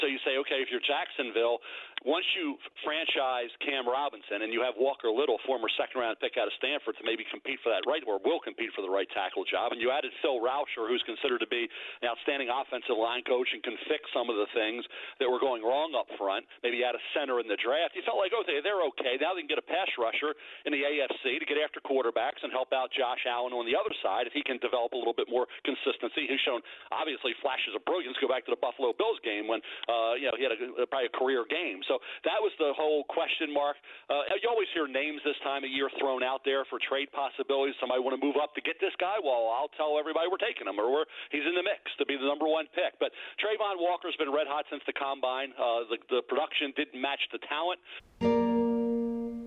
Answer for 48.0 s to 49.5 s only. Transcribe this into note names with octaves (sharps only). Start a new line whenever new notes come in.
A#3 A#4 D5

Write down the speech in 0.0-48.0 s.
So you say, okay, if you're Jacksonville, once you franchise Cam Robinson and you have Walker Little, former second round pick out of Stanford, to maybe compete for that right or will compete for the right tackle job, and you added Phil Rauscher, who's considered to be an outstanding offensive line coach and can fix some of the things that were going wrong up front. Maybe add a center in the draft. You felt like, okay, they're okay. Now they can get a pass rusher in the AFC to get after quarterbacks and help out Josh Allen on the other side if he can develop a little bit more consistency. He's shown obviously flashes of brilliance. Go back to the Buffalo Bills game when uh, you know he had a, probably a career game. So that was the whole question mark. Uh, you always hear names this time of year thrown out there for trade possibilities. Somebody want to move up to get this guy. Well, I'll tell everybody we're taking him, or we're, he's in the mix to be the number one pick. But Travon Walker's been red hot since the combine. Uh, the, the production didn't match the talent,